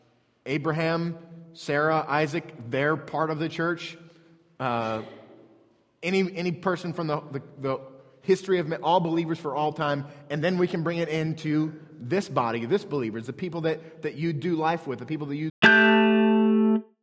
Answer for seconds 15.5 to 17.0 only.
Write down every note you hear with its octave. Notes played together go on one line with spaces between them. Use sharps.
A3 G4 A5 F#6 G6